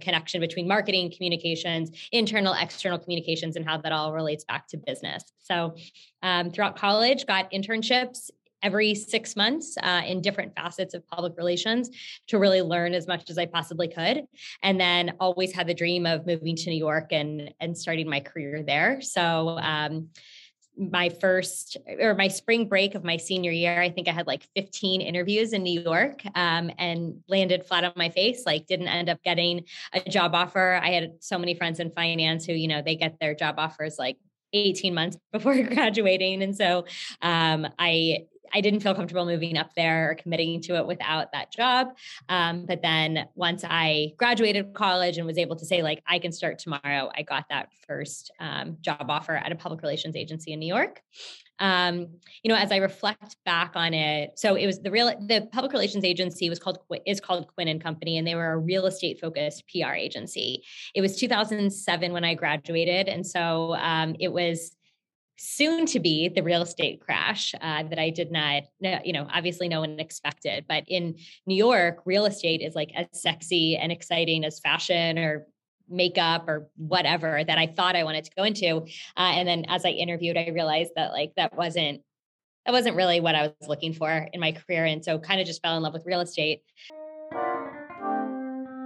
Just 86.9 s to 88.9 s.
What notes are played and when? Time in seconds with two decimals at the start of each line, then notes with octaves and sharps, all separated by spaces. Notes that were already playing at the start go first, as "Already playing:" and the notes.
Already playing: D#4
87.31 C#4 E4 F4 A#4 D5 F#5
87.42 E4
87.54 D#4
87.66 C#4
87.73 D4
87.90 F4
87.98 A3 C4 D4 G4
88.66 C4